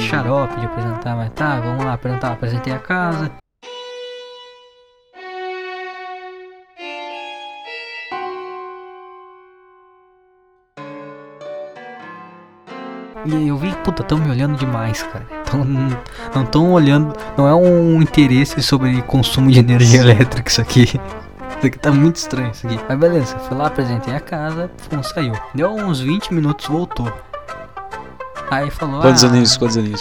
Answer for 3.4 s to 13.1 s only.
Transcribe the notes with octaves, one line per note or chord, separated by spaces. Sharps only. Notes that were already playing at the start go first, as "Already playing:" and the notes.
B4
F#4
D4 F4
G#5
A#4 E5
F#4 F#5 G5 C6
D3 G#3 C#5
F#4 D5
A#3 B3
G#2 F3
F#3 A3 A#3 C4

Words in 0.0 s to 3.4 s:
xarope de apresentar, mas tá, vamos lá apresentar. Apresentei a casa.